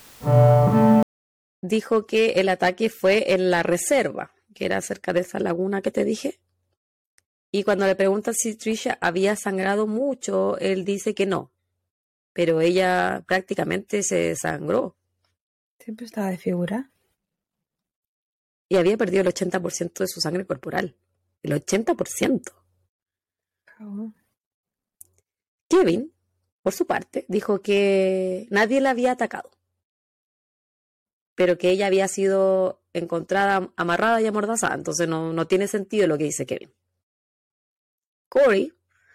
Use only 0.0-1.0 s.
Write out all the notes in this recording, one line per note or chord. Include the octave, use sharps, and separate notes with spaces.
B2 D3
D3 A3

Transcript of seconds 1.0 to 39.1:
dijo que el ataque fue en la reserva, que era cerca de esa laguna que te dije, y cuando le preguntan si Trisha había sangrado mucho, él dice que no. Pero ella prácticamente se sangró. Siempre estaba de figura. Y había perdido el 80% de su sangre corporal. El 80%. Kevin, por su parte, dijo que nadie la había atacado. Pero que ella había sido encontrada amarrada y amordazada. Entonces no, no tiene sentido lo que dice Kevin. Corey